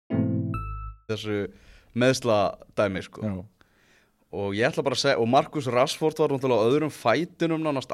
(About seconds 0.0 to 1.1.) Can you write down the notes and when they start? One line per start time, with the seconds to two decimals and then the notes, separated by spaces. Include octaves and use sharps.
0.10 G#2 B2 E3 A3 C4 E4
0.53 G#1 E6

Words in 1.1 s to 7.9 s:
þessu meðsladæmi sko. Og ég ætla bara að segja og Markus Rashford var náttúrulega á öðrum fætinum nánast